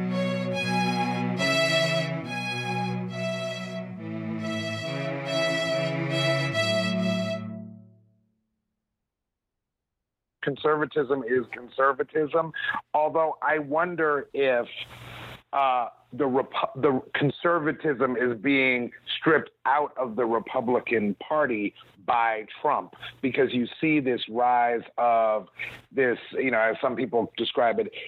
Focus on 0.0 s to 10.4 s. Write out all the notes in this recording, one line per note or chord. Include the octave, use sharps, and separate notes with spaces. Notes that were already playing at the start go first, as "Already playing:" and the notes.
Already playing: B2 F#3
C#5
B2 F#3 G#5
C#3 E3 E5
B2 F#3 G#5
B2 F#3 E5
A2 E3
E5
C#3 E3
E5
C#3 E3
E5
A2 F#3 E5
E5